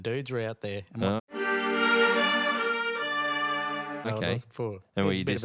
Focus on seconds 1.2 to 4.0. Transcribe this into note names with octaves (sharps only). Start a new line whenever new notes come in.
G3 A#3 D4 G4
A#4
D5
A#4
D3 G#3 D4 D5